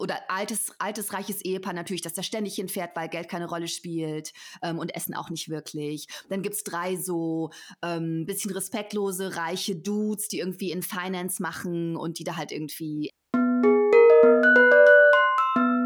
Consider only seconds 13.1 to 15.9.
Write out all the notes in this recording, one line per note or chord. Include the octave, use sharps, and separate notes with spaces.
B3
G#4
A#4
D#5
B3
F#6
B4
D5
F#6
C6
E6
B3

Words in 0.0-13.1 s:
oder altes, altes, reiches Ehepaar natürlich, das da ständig hinfährt, weil Geld keine Rolle spielt ähm, und Essen auch nicht wirklich. Dann gibt's drei so ähm, bisschen respektlose, reiche Dudes, die irgendwie in Finance machen und die da halt irgendwie